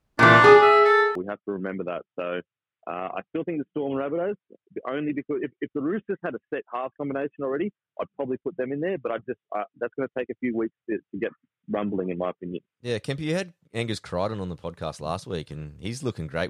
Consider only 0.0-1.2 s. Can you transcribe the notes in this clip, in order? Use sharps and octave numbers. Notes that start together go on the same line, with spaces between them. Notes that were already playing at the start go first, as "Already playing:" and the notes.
A#2 E3 D4
G#4
E5
A4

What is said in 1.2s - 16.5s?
We have to remember that. So uh, I still think the Storm Rabbitohs, only because if, if the Roosters had a set half combination already, I'd probably put them in there. But I just uh, that's going to take a few weeks to, to get rumbling, in my opinion. Yeah, Kemp, you had Angus Crichton on the podcast last week, and he's looking great